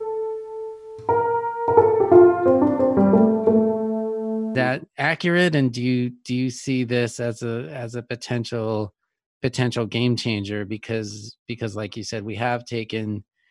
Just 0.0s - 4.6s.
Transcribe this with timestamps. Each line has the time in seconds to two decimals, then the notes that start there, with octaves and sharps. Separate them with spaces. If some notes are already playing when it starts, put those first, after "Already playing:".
Already playing: A4
1.09 A#4
1.68 A#4
1.77 A4
2.00 G4
2.12 F4
2.46 C4
2.62 D4
2.79 C4
2.97 G3
3.13 A3
3.47 A3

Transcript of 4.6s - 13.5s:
that accurate? And do you do you see this as a as a potential potential game changer because because like you said we have taken